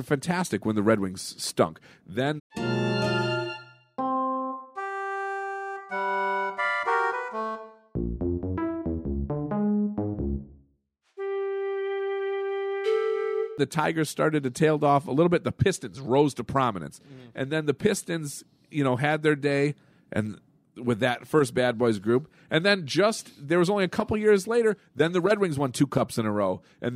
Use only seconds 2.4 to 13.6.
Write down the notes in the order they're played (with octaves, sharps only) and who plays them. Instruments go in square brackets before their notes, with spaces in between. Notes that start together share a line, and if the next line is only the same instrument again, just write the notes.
[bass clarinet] B2 [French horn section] F#3 G#3 [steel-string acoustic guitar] A#3 F4 [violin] A5 F6
[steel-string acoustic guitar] F4 D#5
[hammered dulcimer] C4
[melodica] G4
G3 F#5
D5 F5 B5
F#4 G4 A#4
B4
A3
[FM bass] A#1
F2
F#2
E4
E2
C#2
D3
G#3
G#2
C#2
[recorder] G4
[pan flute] A4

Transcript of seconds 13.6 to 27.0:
the Tigers started to tailed off a little bit. The Pistons rose to prominence. Mm-hmm. And then the Pistons, you know, had their day and with that first Bad Boys group. And then just there was only a couple years later, then the Red Wings won two cups in a row and